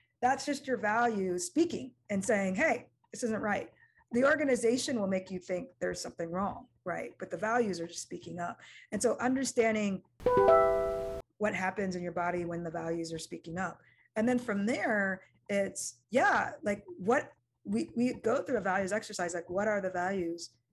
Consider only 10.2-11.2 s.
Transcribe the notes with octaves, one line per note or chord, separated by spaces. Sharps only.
B4
G4
E5